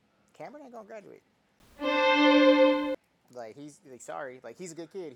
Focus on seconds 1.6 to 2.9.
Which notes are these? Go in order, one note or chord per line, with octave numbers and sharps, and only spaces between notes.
D4 C5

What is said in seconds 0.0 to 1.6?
Cameron ain't gonna graduate.